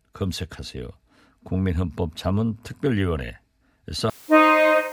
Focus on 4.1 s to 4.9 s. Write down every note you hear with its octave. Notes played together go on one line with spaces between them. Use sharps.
D#4 C5